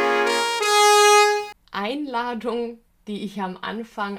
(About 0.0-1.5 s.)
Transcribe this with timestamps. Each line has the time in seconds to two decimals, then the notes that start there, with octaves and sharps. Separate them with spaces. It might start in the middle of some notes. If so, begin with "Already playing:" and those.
Already playing: A#3 C#4 F4 G#4
0.25 A#4
0.62 G#4